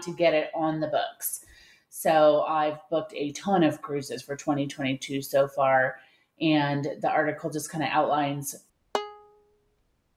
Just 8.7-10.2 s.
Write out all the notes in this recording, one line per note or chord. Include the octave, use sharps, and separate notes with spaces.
G#4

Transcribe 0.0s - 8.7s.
to get it on the books. So I've booked a ton of cruises for 2022 so far. And the article just kind of outlines